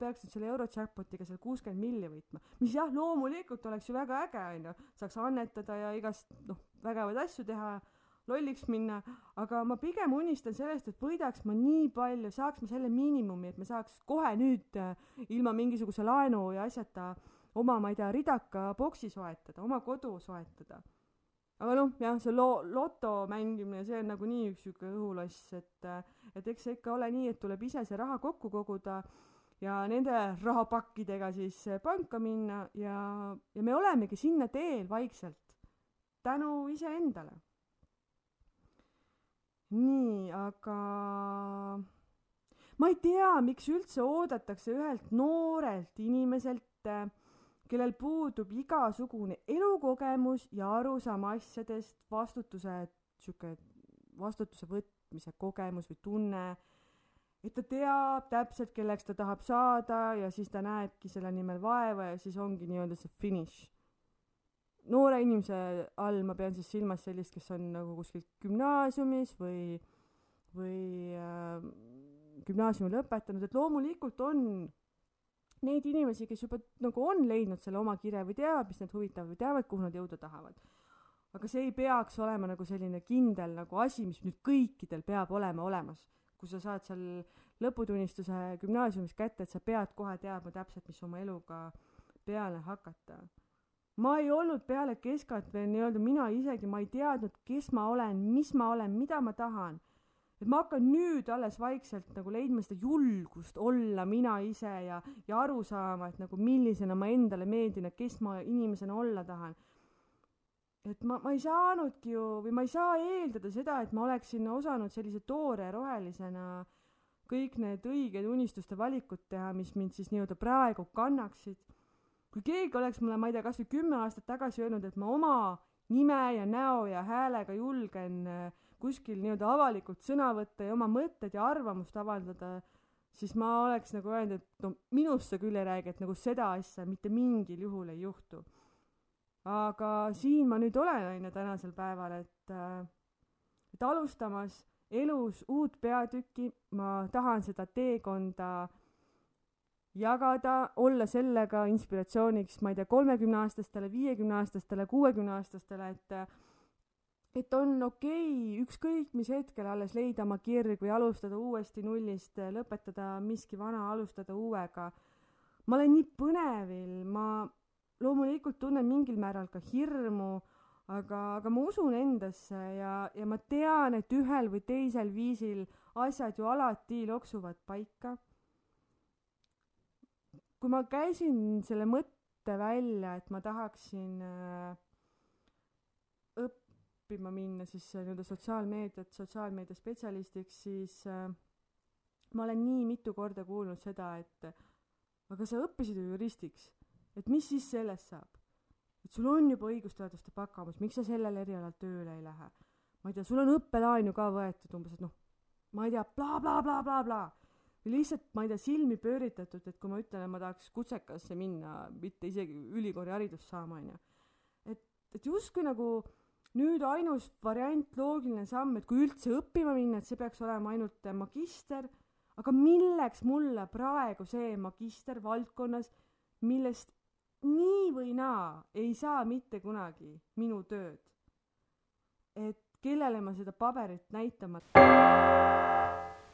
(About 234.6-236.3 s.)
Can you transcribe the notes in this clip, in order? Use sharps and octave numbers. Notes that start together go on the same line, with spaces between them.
F2 G4 C#5 D6 C7